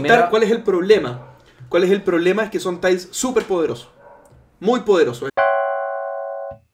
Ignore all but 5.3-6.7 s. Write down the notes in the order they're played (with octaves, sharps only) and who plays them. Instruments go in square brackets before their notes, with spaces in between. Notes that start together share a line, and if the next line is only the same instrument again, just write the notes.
[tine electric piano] C#5 E5 F#5 G5 C6 F#6